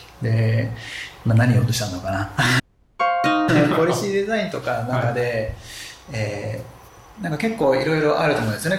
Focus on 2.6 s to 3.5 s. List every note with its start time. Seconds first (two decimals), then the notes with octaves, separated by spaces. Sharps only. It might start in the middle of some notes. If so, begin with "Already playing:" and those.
2.99 C5 F5 C#6
3.24 D#4 D#5 F6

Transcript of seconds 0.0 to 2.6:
で、まあ、何を言おうとしたのかな。